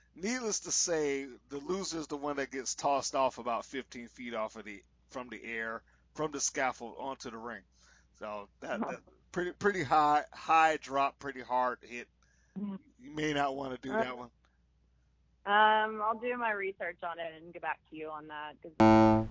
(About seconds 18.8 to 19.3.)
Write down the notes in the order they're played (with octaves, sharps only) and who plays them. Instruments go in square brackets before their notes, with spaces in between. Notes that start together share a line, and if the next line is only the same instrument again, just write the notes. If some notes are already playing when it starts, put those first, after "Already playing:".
Already playing: [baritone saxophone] A2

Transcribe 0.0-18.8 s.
needless to say, the loser is the one that gets tossed off about 15 feet off of the from the air from the scaffold onto the ring. So that, that pretty pretty high high drop, pretty hard hit. You may not want to do that one. Um, I'll do my research on it and get back to you on that because